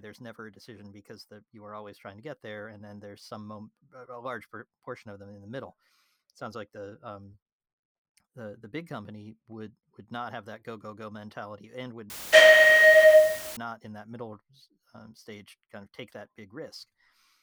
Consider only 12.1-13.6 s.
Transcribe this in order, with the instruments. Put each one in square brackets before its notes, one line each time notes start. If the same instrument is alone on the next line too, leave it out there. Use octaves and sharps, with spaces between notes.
[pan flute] D#5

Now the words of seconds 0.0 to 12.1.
There's never a decision because the, you are always trying to get there, and then there's some a large portion of them in the middle. Sounds like the um, the the big company would would not have that go go go mentality and would